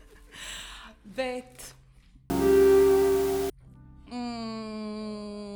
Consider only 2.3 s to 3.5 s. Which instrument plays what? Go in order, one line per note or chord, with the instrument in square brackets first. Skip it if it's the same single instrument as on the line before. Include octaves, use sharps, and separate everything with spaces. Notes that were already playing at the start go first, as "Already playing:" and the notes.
Already playing: [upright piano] C#2 C#3 F#3
[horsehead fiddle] G4